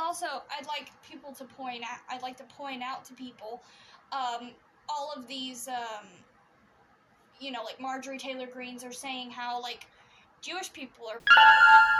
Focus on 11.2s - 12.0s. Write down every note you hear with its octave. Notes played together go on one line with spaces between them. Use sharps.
A5 F6 F#6 G#6